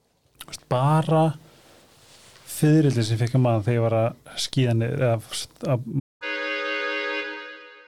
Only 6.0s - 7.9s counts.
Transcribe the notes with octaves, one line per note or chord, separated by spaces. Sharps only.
D#4 G#4 B4 C#5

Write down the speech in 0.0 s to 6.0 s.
veist, bara fyrirlið sem ég fekk að maður þegar ég var að skýða niður eða að,